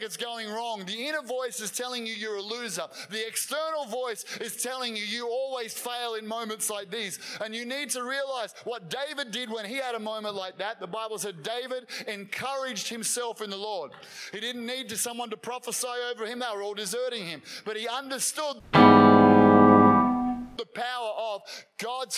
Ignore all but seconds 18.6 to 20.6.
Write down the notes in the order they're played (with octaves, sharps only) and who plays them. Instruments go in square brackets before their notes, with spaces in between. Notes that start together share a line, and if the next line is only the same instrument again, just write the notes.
[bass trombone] G#2 [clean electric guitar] E3 G3 [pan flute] B3